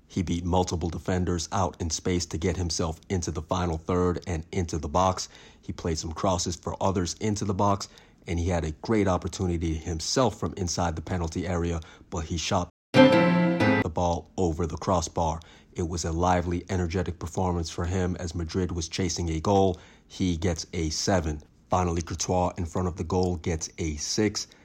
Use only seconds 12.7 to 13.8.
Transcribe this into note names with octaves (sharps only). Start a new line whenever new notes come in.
F2 D3 G3 C4 C5 A5
F3 E4
F2 G#2 B3 C4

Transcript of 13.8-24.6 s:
the ball over the crossbar. It was a lively, energetic performance for him as Madrid was chasing a goal. He gets a 7. Finally, Courtois in front of the goal gets a 6.